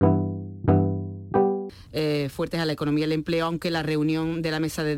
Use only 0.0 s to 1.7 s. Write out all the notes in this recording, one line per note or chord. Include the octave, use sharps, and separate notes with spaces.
G2 E3 B3 E4
G2 E3 B3 E4
G3 B3 G4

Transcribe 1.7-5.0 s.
eh, fuertes a la economía y el empleo, aunque la reunión de la mesa de